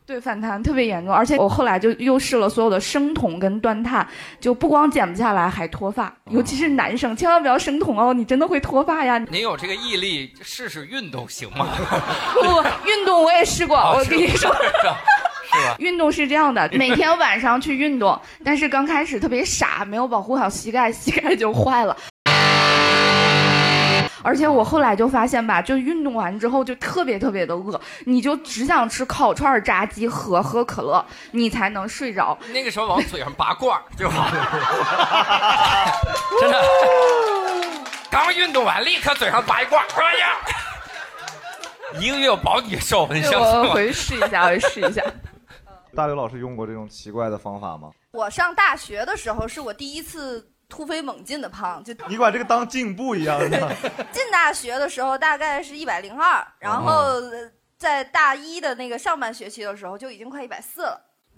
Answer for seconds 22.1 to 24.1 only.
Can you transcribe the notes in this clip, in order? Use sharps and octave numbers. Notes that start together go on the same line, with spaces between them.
G2 D3